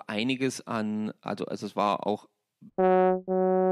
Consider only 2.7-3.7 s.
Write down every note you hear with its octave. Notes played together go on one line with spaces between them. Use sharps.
F#3
F#3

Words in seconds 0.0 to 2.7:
einiges an, also, also es war auch,